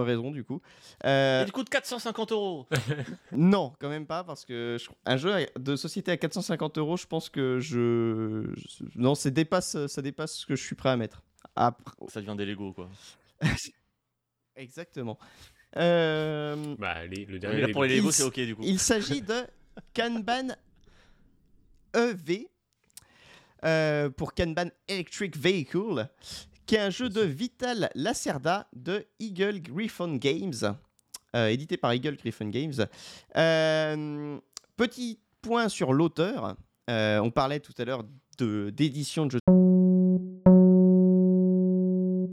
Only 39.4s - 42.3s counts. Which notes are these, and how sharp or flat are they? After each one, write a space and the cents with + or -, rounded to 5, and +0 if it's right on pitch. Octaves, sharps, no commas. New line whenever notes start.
F#3 -10
F#3 -5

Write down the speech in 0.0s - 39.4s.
raison du coup. Euh, Il coûte 450 euros non, quand même pas, parce que je- un jeu de société à 450 euros, je pense que je. je- non, ça dépasse, ça dépasse ce que je suis prêt à mettre. Après... Ça devient des Lego quoi. Exactement. Euh, Bah, allez, le dernier. là pour les Lego c'est ok du coup. il s'agit de Kanban EV euh, pour Kanban Electric Vehicle, qui est un jeu de Vital Lacerda de Eagle Griffon Games, euh, édité par Eagle Griffon Games. Euh, petit point sur l'auteur. On parlait tout à l'heure de- d'édition de, jeux